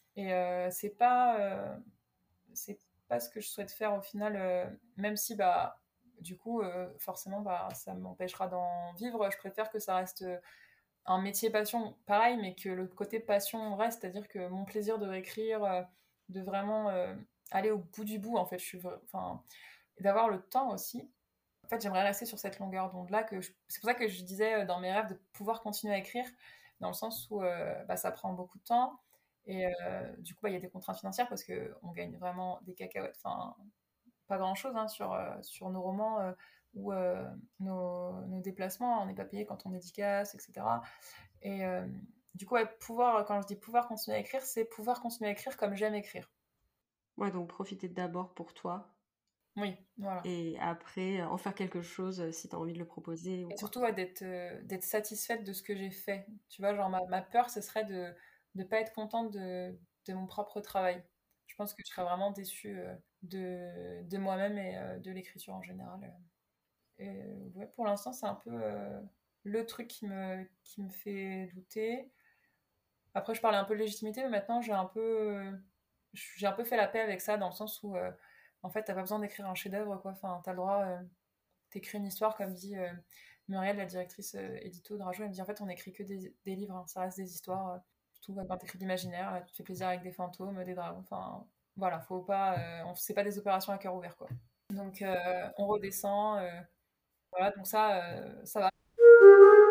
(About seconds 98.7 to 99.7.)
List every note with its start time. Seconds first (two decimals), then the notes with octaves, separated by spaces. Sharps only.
98.99 A#4
99.20 G4
99.40 G#4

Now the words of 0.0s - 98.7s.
Et c'est pas c'est pas ce que je souhaite faire au final, même si bah du coup, euh, forcément, bah, ça m'empêchera d'en vivre. Je préfère que ça reste euh, un métier passion, pareil, mais que le côté passion reste, c'est-à-dire que mon plaisir de réécrire, euh, de vraiment euh, aller au bout du bout, en fait, enfin, d'avoir le temps aussi. En fait, j'aimerais rester sur cette longueur d'onde-là. C'est pour ça que je disais euh, dans mes rêves de pouvoir continuer à écrire, dans le sens où euh, bah, ça prend beaucoup de temps. Et du coup, bah, il y a des contraintes financières parce que on gagne vraiment des cacahuètes. Enfin, pas grand chose hein, sur, euh, sur nos romans euh, ou euh, nos, nos, déplacements. On n'est pas payé quand on dédicace, etc. Et du coup, ouais, pouvoir, quand je dis pouvoir continuer à écrire, c'est pouvoir continuer à écrire comme j'aime écrire. Ouais, donc profiter d'abord pour toi. Oui, voilà. Et après, en faire quelque chose si tu as envie de le proposer. Et surtout, ouais, d'être d'être satisfaite de ce que j'ai fait. Tu vois, genre, ma, ma peur, ce serait de ne pas être contente de, de mon propre travail. Je pense que je serais vraiment déçue de, de moi-même et euh, de l'écriture en général. Et ouais, pour l'instant, c'est un peu euh, le truc qui me, fait douter. Après, je parlais un peu de légitimité, mais maintenant, j'ai un peu, fait la paix avec ça, dans le sens où, euh, en fait, t'as pas besoin d'écrire un chef-d'œuvre, quoi. Enfin, t'as le droit, euh, t'écris une histoire, comme dit euh, Muriel, la directrice euh, édito de Rajo, elle me dit, en fait, on écrit que des, des livres, hein. ça reste des histoires. Tout, quand t'écris d'imaginaire, tu te fais plaisir avec des fantômes, des dragons, enfin, voilà, faut pas, euh, on c'est pas des opérations à cœur ouvert quoi. Donc euh, on redescend. Euh, voilà, donc ça, ça va.